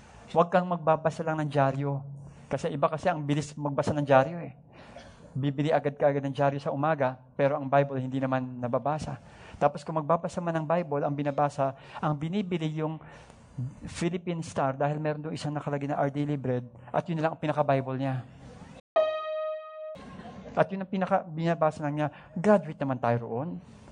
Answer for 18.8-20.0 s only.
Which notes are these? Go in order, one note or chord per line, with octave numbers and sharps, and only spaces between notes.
D#5